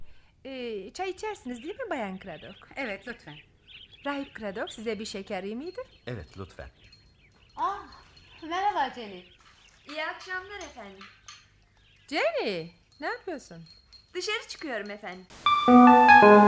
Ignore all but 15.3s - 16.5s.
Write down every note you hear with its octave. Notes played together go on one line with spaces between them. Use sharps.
D6
B3
A5
G#5
G#3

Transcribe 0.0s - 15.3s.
Ee, çay içersiniz değil mi Bayan Craddock? Evet lütfen. Rahip Craddock size bir şeker iyi miydi? Evet lütfen. Ah, merhaba Jenny. İyi akşamlar efendim. Jenny ne yapıyorsun? Dışarı çıkıyorum efendim.